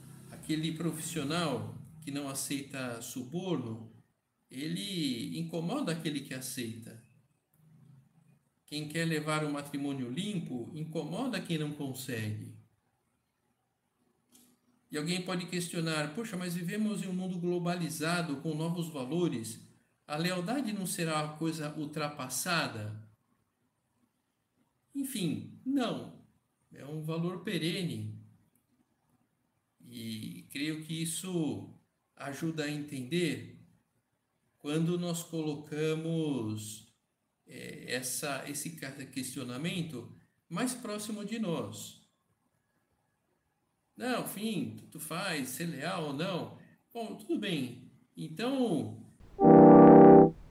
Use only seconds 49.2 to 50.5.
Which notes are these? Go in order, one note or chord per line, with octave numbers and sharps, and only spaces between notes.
E3 G3 A#3 D4 G4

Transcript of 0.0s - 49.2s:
aquele profissional que não aceita suborno, ele incomoda aquele que aceita. Quem quer levar o matrimônio limpo, incomoda quem não consegue. E alguém pode questionar: poxa, mas vivemos em um mundo globalizado com novos valores. A lealdade não será uma coisa ultrapassada? Enfim, não. É um valor perene. E creio que isso ajuda a entender quando nós colocamos é, essa, esse questionamento mais próximo de nós. Não, fim, tu faz, ser leal ou não. Bom, tudo bem. Então,